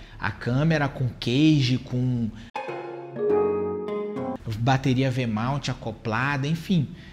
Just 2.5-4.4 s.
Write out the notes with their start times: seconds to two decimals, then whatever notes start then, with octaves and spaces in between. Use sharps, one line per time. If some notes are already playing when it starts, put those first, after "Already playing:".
2.56 C5 G#5 A5
2.68 C#3 F4 F#4 A#4 C#5 G5
3.16 A#3 G#4 D5
3.29 F#2 D4 D#4 F#4 G#4 A4 G#5
3.88 G#3
4.16 C#2 F#2 B2 C4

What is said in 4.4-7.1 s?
bateria V-mount acoplada, enfim,